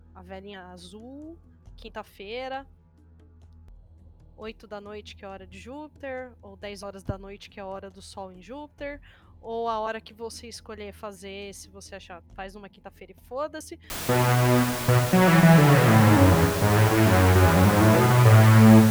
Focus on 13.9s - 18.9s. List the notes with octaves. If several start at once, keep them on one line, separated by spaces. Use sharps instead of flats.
B2
B2
F#3
E3
E3
D3
C#3
B2
A2
G#2
F#2
E2
G#2
A2
A2
F#2
F#2
E2
F#2
G#2
A2
B2
B2
A2